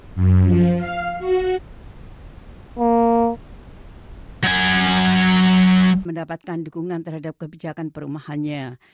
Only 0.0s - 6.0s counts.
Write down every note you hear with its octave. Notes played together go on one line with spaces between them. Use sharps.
F#2
F3
F5
F#4
A#3
F#3 G#5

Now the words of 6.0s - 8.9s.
mendapatkan dukungan terhadap kebijakan perumahannya.